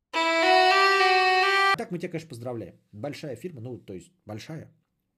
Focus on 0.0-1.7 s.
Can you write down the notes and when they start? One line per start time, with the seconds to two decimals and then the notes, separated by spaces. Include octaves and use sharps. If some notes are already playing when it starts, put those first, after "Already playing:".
0.14 E4
0.43 F#4
0.71 G4
1.00 F#4
1.43 G4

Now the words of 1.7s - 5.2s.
так мы тебя, конечно, поздравляем. Большая фирма, ну, то есть большая.